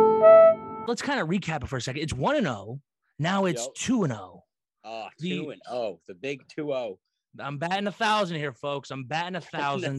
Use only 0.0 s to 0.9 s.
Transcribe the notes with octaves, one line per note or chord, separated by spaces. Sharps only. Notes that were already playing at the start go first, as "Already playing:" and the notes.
Already playing: A4
E5